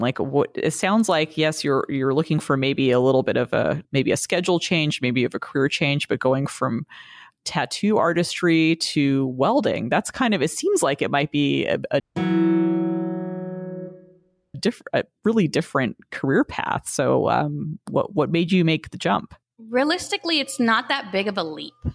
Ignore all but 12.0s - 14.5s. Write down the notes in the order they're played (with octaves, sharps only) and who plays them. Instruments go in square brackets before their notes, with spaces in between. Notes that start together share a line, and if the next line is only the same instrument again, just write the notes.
[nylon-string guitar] E3 F#3